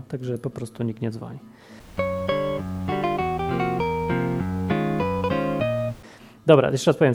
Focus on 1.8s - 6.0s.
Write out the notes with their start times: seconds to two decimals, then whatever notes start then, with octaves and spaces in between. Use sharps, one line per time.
1.98 F#2 C#5
2.28 D3 G3 C#5
2.58 F#2
2.88 D3 G3 F#4
3.04 F4
3.19 E2 F#4
3.39 G4
3.49 C3 F3 A#3
3.60 F#4
3.79 E2 A#4
4.09 C3 F3 A#3
4.40 F#2
4.70 D#3 G#3 C#4 F4
5.00 F#2 B4
5.24 B4
5.30 D#3 G#3 C#4 F4 C5
5.60 A#2 D#5